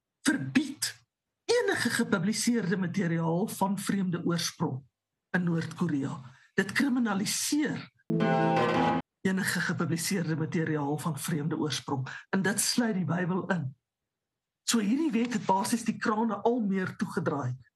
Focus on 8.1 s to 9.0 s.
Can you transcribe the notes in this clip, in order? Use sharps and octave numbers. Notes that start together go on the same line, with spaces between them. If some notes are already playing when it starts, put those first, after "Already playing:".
Already playing: E3 A3
C3 A3
E3
A#2 E3
A#2
F2 A2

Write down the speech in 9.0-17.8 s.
enige gepubliseerde materiaal van vreemde oorsprong en dit sluit die Bybel in. So hierdie wet het basies die krane al meer toegedraai